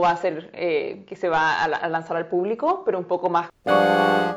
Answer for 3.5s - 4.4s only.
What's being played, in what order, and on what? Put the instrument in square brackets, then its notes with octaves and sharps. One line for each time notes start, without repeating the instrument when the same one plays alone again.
[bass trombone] G2 [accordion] F3 [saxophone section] G#3 G#4 F#5 [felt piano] D5 C#6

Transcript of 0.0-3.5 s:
va a ser eh, que se va a, lanzar al público, pero un poco más